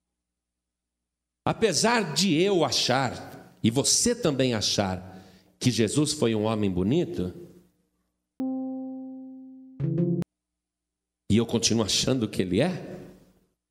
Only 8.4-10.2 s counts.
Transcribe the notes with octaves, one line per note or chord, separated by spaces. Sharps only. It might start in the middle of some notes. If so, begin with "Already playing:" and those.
Already playing: C4
C#3
E3
F3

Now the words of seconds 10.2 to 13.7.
e eu continuo achando que ele é,